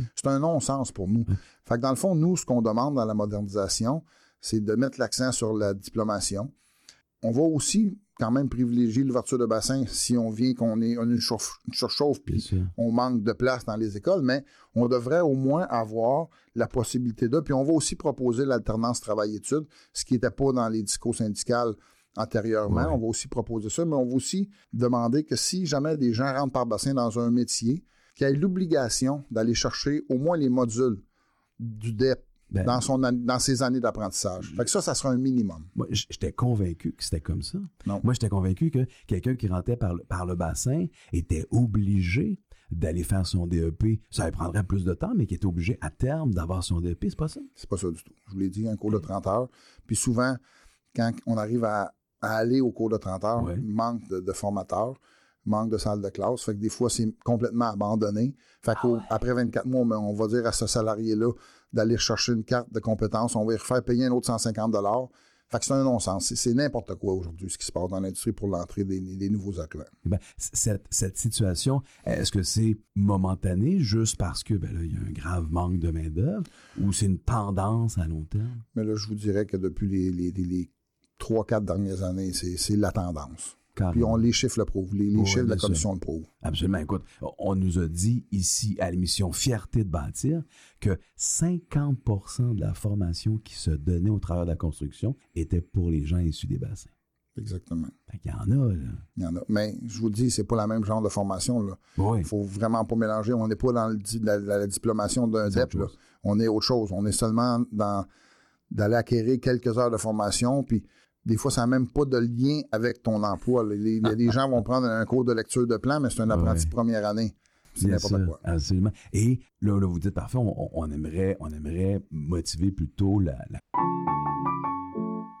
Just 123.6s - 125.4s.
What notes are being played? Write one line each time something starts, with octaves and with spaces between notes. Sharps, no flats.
B5
C#3 F3 A5 C#6
D2 A5 C#6
A5 C#6
C#3 F3
B5 D6
F#2 A5 C#6
F3 A3 C#4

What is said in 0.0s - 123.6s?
C'est un non-sens pour nous. Fait que dans le fond, nous, ce qu'on demande dans la modernisation, c'est de mettre l'accent sur la diplomation. On va aussi quand même privilégier l'ouverture de bassin si on vient qu'on ait une, chauffe- une surchauffe puis on manque de place dans les écoles, mais on devrait au moins avoir la possibilité de. Puis on va aussi proposer l'alternance travail-études, ce qui n'était pas dans les discours syndicales antérieurement. Ouais. On va aussi proposer ça, mais on va aussi demander que si jamais des gens rentrent par bassin dans un métier, qu'il y ait l'obligation d'aller chercher au moins les modules du DEP Ben, dans, son, an- dans ses années d'apprentissage. Fait que ça, ça sera un minimum. Moi, j'étais convaincu que c'était comme ça. Non. Moi, j'étais convaincu que quelqu'un qui rentrait par le, par le bassin était obligé d'aller faire son DEP. Ça lui prendrait plus de temps, mais qui était obligé à terme d'avoir son DEP. C'est pas ça? C'est pas ça du tout. Je vous l'ai dit, un cours de 30 heures. Puis souvent, quand on arrive à, à aller au cours de 30 heures, Ouais. manque de, de formateurs, manque de salle de classe. Fait que des fois, c'est complètement abandonné. Fait qu'après 24 mois, ben, on va dire à ce salarié-là d'aller chercher une carte de compétences. On va lui refaire payer un autre 150 dollars. Fait que c'est un non-sens. C'est- n'importe quoi aujourd'hui ce qui se passe dans l'industrie pour l'entrée des, des nouveaux acclants. Ben, c- cette, cette situation, est-ce que c'est momentané juste parce que ben là, il y a un grave manque de main-d'œuvre ou c'est une tendance à long terme? Mais là, je vous dirais que depuis les, les, les, les 3-4 dernières années, c'est la tendance. Carrément. Puis on les chiffres le prouvent. Les, les Ouais, chiffres de la commission le prouvent. Absolument. Écoute, on nous a dit ici à l'émission Fierté de bâtir que 50% de la formation qui se donnait au travers de la construction était pour les gens issus des bassins. Exactement. Fait qu'il y en a, là. Il y en a. Mais je vous dis, c'est pas la même genre de formation. Là. Oui. Il faut vraiment pas mélanger. On n'est pas dans le la, la- la diplomation d'un DEP. là. On est autre chose. On est seulement dans d'aller acquérir quelques heures de formation. Puis des fois, ça n'a même pas de lien avec ton emploi. Les, les- les gens vont prendre un cours de lecture de plan, mais c'est un apprenti Ouais. première année. C'est n'importe quoi. Absolument. Et là, là, vous dites parfait, on, on aimerait, on aimerait motiver plutôt la, la